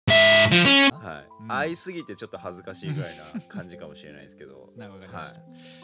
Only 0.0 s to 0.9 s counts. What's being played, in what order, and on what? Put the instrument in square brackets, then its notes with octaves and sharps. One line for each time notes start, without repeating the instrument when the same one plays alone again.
[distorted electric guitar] G#2 E5
F3
C#4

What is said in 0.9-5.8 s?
はい、うん。すぎてちょっと恥ずかしいぐらいな感じかもしれないですけど。なるほどわかりました、